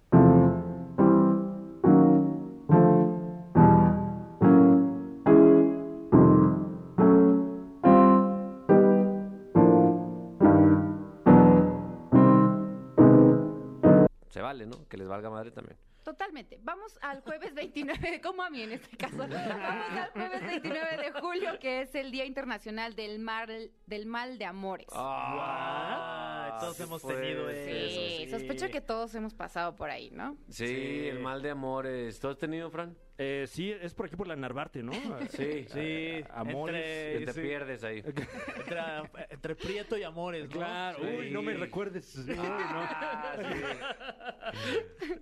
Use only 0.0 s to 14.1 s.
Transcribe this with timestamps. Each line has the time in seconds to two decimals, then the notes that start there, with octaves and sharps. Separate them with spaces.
0.12 E2 C3 F3 A3
0.98 E3 G3 C4
1.84 D#3 F#3 A#3 C#4 F#4
2.69 D3 F3 A3
3.55 E2 B2 G3
4.41 A2 F#3 A#3 C#4
5.26 E3 G#3 C#4 E4 G#4
6.12 F2 C3 D#3 G3 C4
6.98 F#3 A3 C#4
7.84 G3 C4 F4
8.69 G3 B3 D#4 G4
9.55 A2 F3 A#3 D4
10.40 G2 D#3 G3
11.26 E2 B2 F#3 B3 D4
12.12 C3 D#3 G3 C4
12.98 C3 D#3 G#3 B3 D#4
13.83 D3 F#3 B3 D#4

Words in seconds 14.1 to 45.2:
se vale, ¿no? Que les valga madre también. Totalmente. Vamos al jueves 29, como a mí en este caso. Vamos al jueves 29 de julio, que es el Día Internacional del Mal, del mal de Amores. Ah, todos qué hemos tenido eso. sí, sospecho que todos hemos pasado por ahí, ¿no? Sí, el mal de amores. ¿Tú has tenido, Fran? Eh, sí, es por aquí por la Narvarte, ¿no? Sí. Sí, amores. entre- Que te sí. pierdes ahí. Entre, entre Prieto y Amores, ¿no? Claro, Sí. uy, no me recuerdes. Uy, no. Ah, sí.